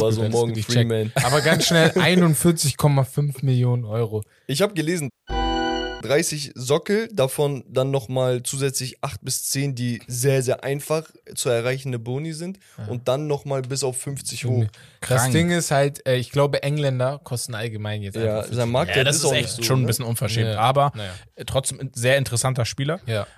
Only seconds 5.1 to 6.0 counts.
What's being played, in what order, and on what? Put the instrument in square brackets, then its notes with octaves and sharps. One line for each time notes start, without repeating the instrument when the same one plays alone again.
[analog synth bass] G#1 [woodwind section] B3 E4 G5 [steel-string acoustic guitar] F#4 B4 [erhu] F#6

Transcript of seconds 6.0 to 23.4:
30 Sockel, davon dann nochmal zusätzlich 8 bis 10, die sehr, sehr einfach zu erreichende Boni sind. Und dann nochmal bis auf 50 hoch. Das Krank. Ding ist halt, äh, ich glaube, Engländer kosten allgemein jetzt Ja, einfach. sein Markt Ja, das ist echt schon ein bisschen unverschämt. Ja. Aber Naja. äh, trotzdem ein sehr interessanter Spieler. Ja.